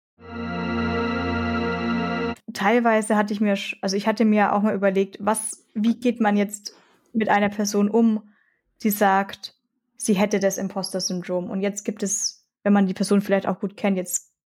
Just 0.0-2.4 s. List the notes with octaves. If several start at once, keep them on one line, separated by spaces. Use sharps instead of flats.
F2 A#3 E6 F6 B6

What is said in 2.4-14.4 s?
Teilweise hatte ich mir, also ich hatte mir auch mal überlegt, was, wie geht man jetzt mit einer Person um, die sagt, sie hätte das Imposter-Syndrom. Und jetzt gibt es, wenn man die Person vielleicht auch gut kennt, jetzt